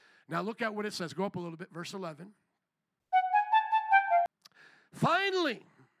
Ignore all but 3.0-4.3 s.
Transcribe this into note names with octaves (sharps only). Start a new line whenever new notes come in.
F#5
G#5
A5
A5
G5
F5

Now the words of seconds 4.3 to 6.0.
Finally,